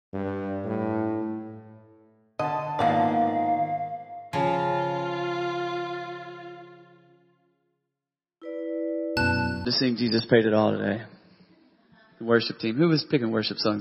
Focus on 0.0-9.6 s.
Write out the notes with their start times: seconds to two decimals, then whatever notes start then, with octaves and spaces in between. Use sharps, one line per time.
0.14 G2
0.65 A2
2.39 D3 D#5 A5
2.79 G#2 D#3 F3 A#3 B3 D5 F5
4.33 C#3 F3 F4
8.42 E4 B4 D5
9.17 F#2 B2 A5 F#6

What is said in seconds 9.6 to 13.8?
to sing Jesus Paid It All today. The worship team. Who was picking worship songs